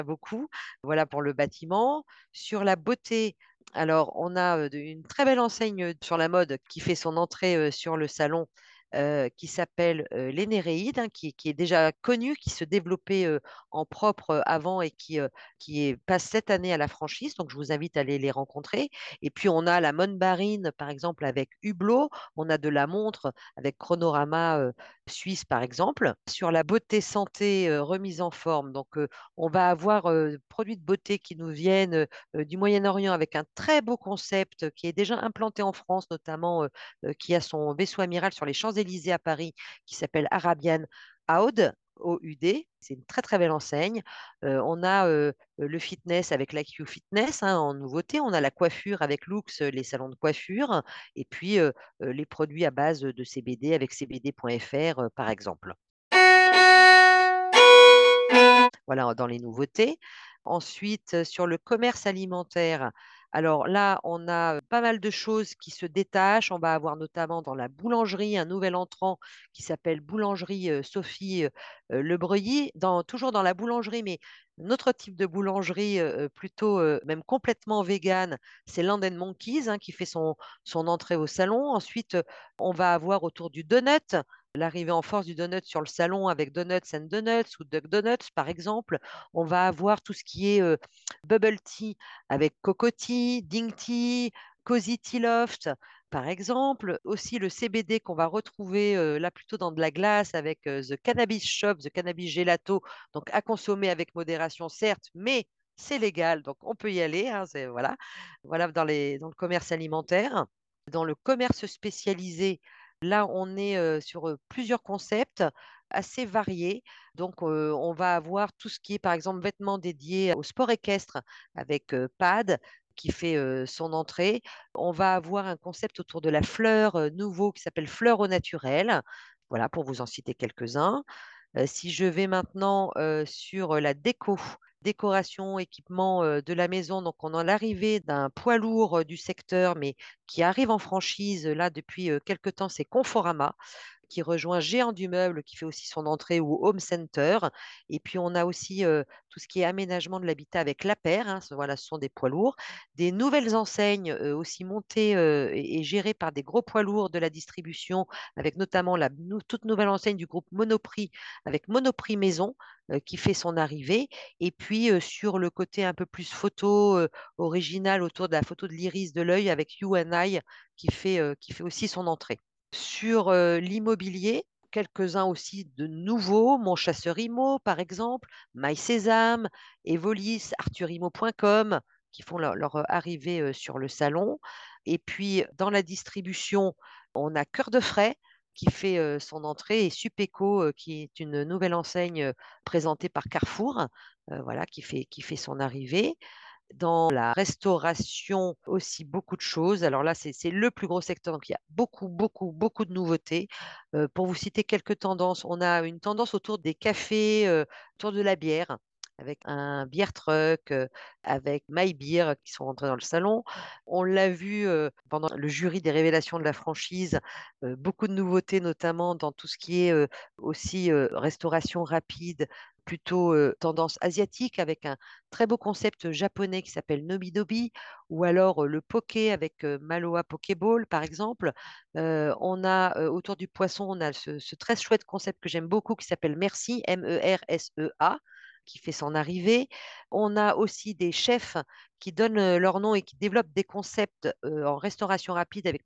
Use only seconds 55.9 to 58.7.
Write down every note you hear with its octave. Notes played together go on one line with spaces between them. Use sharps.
F#4
F#4
B4 C#6
B3 B4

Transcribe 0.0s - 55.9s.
beaucoup. Voilà pour le bâtiment. Sur la beauté, alors, on a euh, une très belle enseigne sur la mode qui fait son entrée euh, sur le salon euh, qui s'appelle euh, l'énéréide, hein, qui, est déjà connu, qui se développait euh, en propre avant et qui, qui est, passe cette année à la franchise. Donc, je vous invite à aller les rencontrer. Et puis, on a la Monbarine, par exemple, avec Hublot. On a de la montre avec Chronorama Suisse, par exemple. Sur la beauté santé remise en forme, donc, on va avoir produits de beauté qui nous viennent du Moyen-Orient avec un très beau concept qui est déjà implanté en France, notamment qui a son vaisseau amiral sur les Champs-Élysées à Paris qui s'appelle Arabian Oud, OUD. C'est une très très belle enseigne. Euh, on a euh, le fitness avec l'IQ Fitness hein, en nouveauté. On a la coiffure avec Lux, les salons de coiffure. Et puis les produits à base de CBD avec cbd.fr par exemple.